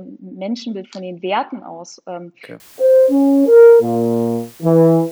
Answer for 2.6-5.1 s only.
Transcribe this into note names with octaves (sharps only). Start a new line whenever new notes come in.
C5
C#4
A#4
A#2
E3